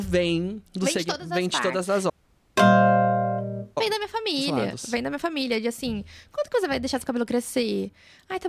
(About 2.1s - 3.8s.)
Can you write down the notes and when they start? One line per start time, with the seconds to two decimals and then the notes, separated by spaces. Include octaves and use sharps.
2.57 A#2 G3 C5 D#5 F5